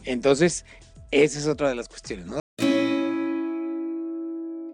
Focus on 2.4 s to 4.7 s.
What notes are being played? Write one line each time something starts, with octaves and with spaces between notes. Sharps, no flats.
C#4 E4 D#5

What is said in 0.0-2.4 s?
Entonces, esa es otra de las cuestiones, ¿no?